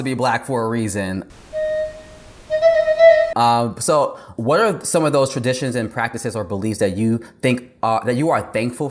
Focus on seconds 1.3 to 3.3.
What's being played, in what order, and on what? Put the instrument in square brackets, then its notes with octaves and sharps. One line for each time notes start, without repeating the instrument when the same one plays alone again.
[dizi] D#5
D#5
E5
D#5
D#5
E5
D#5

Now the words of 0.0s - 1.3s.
be black for a reason.